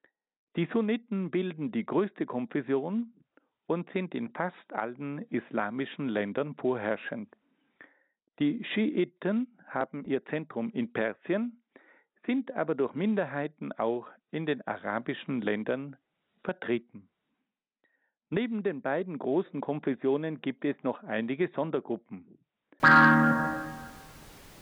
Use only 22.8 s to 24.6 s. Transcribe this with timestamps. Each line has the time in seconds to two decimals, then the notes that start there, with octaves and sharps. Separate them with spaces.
22.83 D#3 A#3 C#4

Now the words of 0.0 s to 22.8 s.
Die Sunniten bilden die größte Konfession und sind in fast allen islamischen Ländern vorherrschend. Die Schiiten haben ihr Zentrum in Persien, sind aber durch Minderheiten auch in den arabischen Ländern vertreten. Neben den beiden großen Konfessionen gibt es noch einige Sondergruppen.